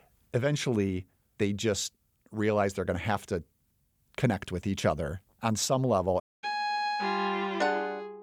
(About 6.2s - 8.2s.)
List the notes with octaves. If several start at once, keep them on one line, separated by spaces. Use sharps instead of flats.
G#5
G3 F4
D4 G#4 F#5